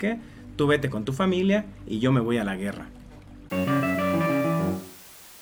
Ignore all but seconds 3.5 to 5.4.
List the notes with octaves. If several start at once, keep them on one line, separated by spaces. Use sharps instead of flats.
F#2 C#5
C#3 D5
F#2 E5
F#2 D5
E3
D5
C#3
E3
F#2